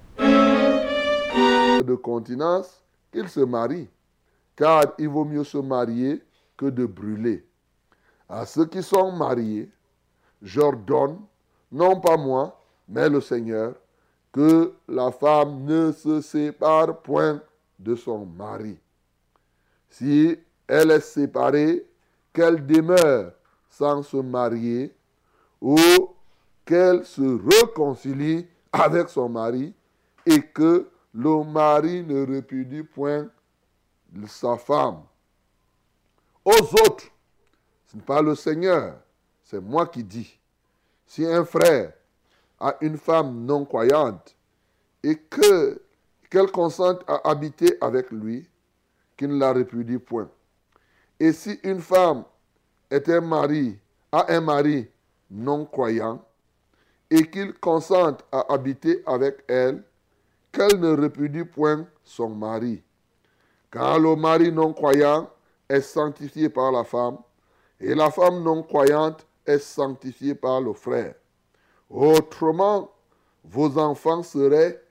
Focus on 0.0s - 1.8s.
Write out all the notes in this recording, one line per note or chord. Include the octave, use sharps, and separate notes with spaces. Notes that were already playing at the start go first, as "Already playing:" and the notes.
A3 C4 C#4 E5
D#5
D5
B3 G4 B4 A#5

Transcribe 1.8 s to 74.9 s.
de continence, qu'ils se marient, car il vaut mieux se marier que de brûler. À ceux qui sont mariés, j'ordonne, non pas moi, mais le Seigneur, que la femme ne se sépare point de son mari. Si elle est séparée, qu'elle demeure sans se marier ou qu'elle se réconcilie avec son mari et que le mari ne répudie point sa femme. Aux autres, ce n'est pas le Seigneur, c'est moi qui dis. Si un frère a une femme non croyante et que qu'elle consente à habiter avec lui, qu'il ne la répudie point. Et si une femme est un mari, a un mari non croyant, et qu'il consente à habiter avec elle, qu'elle ne répudie point son mari. Car le mari non croyant est sanctifié par la femme, et la femme non croyante est sanctifiée par le frère. Autrement, vos enfants seraient